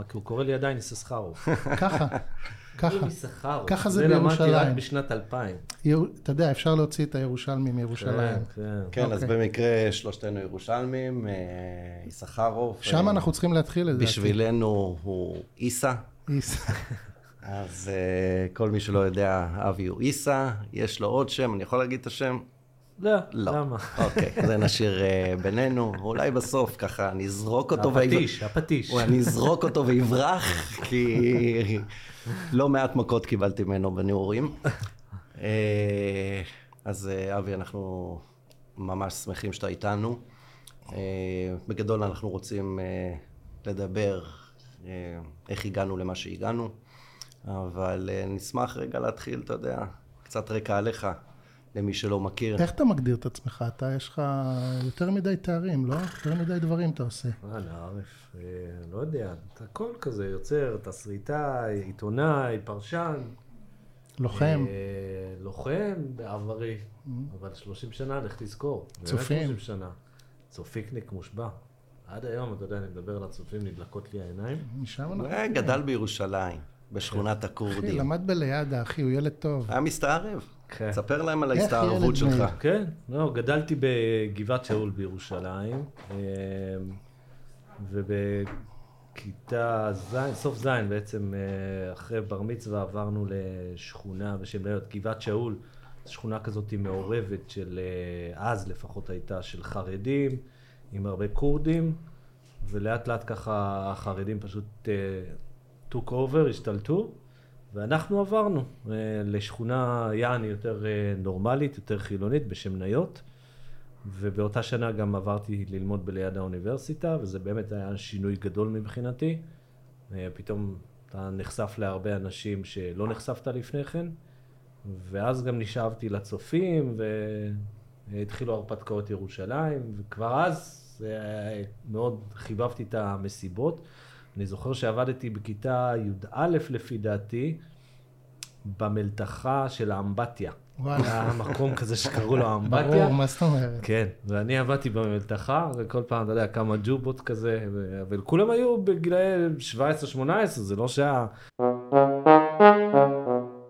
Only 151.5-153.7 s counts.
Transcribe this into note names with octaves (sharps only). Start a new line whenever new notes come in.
B2
C#3
D#3
G#3
C#3
B2